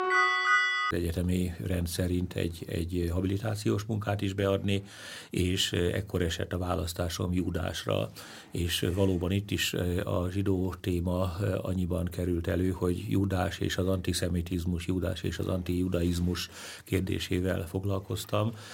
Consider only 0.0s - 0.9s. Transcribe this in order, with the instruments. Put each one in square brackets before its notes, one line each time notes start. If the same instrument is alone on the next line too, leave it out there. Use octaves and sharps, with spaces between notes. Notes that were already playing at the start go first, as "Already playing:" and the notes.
Already playing: [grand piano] F#4
[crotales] D#6 F#6 B6
D#6 F#6 B6